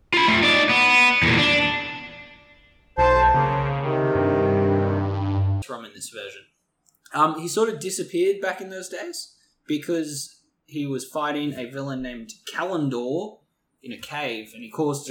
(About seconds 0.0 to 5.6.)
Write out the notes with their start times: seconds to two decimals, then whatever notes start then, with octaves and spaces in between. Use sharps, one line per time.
0.14 F4 B5
0.27 A3 F4
0.43 D#4 D5
0.69 B3
1.23 E2 A#2
1.38 D4
2.98 B1 C5 A5
3.34 C#3 A#3
3.81 C3 D#3
4.15 G2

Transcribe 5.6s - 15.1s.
from in this version. Um, he sort of disappeared back in those days because he was fighting a villain named Calindor in a cave, and he caused